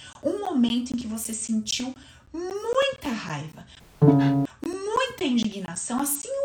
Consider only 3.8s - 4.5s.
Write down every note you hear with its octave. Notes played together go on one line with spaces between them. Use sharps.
D3
C#3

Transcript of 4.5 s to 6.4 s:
muita indignação, assim